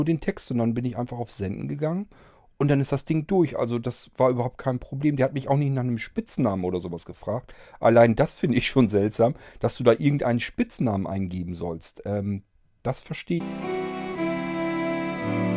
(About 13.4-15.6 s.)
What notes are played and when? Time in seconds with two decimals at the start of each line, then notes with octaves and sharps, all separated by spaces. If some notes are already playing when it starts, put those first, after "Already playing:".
Already playing: E3 G3 C4
13.63 F#4
14.15 D3 F#3 C4 E4
15.21 A2 F#3 B3 D4